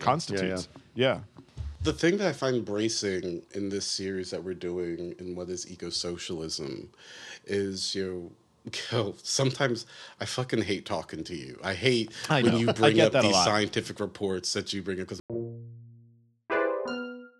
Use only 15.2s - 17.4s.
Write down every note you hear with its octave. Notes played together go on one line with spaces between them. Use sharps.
A#2
E4 G4 G#4 B4 C5 D5
B3 F6